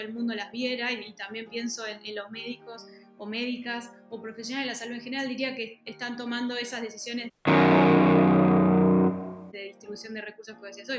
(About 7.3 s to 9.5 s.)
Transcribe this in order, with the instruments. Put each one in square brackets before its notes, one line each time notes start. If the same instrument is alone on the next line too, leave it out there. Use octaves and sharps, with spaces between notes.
[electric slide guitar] F#2 D#3